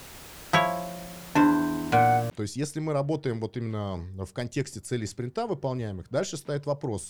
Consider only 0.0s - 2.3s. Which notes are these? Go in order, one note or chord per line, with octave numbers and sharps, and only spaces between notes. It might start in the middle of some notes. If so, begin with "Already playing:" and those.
F3 E4 C#5
E2 D4 C5
A#2 F#5